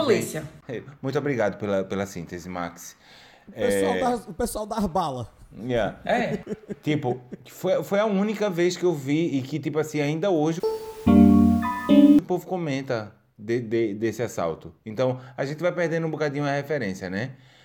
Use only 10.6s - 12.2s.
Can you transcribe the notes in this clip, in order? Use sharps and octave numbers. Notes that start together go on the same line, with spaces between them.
A4
F2 G3 A#3 D4 F5 C#6
B5 C6 D#6 A6
G#3 C#4 D4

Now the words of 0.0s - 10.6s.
A polícia. vem- Muito obrigado pela, pela síntese, Max. O pessoal, É, das, o pessoal das balas. Yeah. É. Tipo, foi, foi a única vez que eu vi e que, tipo assim, ainda hoje